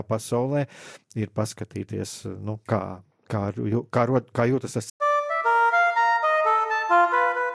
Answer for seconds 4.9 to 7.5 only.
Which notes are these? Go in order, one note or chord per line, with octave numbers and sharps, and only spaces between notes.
D5
E5
A#4
F5
A#5
D#5
A4
A5
F4
B4
B4